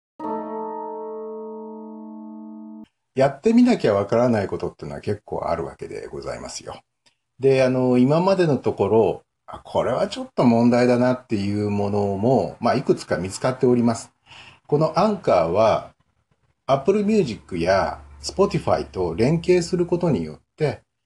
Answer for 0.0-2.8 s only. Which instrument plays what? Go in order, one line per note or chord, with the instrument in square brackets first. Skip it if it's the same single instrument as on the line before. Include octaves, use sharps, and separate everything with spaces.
[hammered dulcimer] A3 D#4